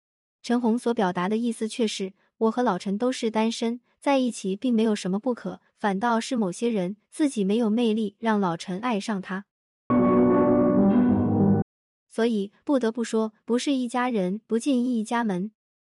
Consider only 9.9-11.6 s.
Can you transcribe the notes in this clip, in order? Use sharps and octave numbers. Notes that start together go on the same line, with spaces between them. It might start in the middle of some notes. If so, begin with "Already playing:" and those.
Already playing: B2 B3 D4 C#6
F#3
B3
D4
B2
F#3
G3
B3
G#2
D#3
G3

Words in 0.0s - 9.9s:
陈红所表达的意思却是。我和老陈都是单身，在一起并没有什么不可，反倒是某些人自己没有魅力，让老陈爱上他。